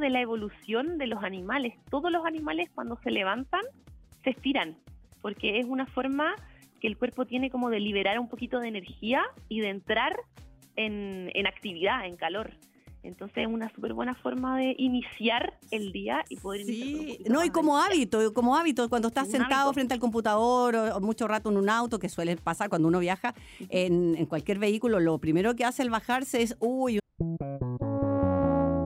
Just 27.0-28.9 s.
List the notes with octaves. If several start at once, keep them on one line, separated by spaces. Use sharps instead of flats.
E3
C#3
B2
A2 C#4
G#2
F#2
E2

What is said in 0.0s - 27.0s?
de la evolución de los animales. Todos los animales cuando se levantan se estiran, porque es una forma que el cuerpo tiene como de liberar un poquito de energía y de entrar en, en actividad, en calor. Entonces es una súper buena forma de iniciar el día y poder Sí, no, y como hábito, como hábito, cuando estás sentado frente al computador o, mucho rato en un auto, que suele pasar cuando uno viaja en, cualquier vehículo, lo primero que hace al bajarse es, uy,